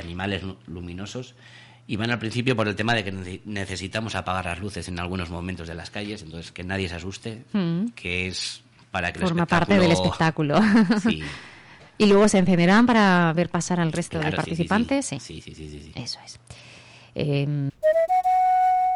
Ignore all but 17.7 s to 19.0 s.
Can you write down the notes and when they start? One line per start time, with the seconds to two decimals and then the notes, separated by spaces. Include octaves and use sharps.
17.83 D#5
17.94 E5
18.09 F#5
18.24 F#5